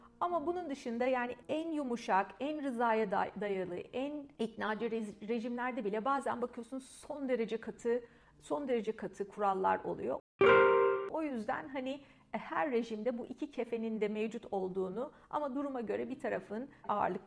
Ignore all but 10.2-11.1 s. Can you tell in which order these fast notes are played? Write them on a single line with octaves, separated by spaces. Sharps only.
G4 C#5 A#4 C5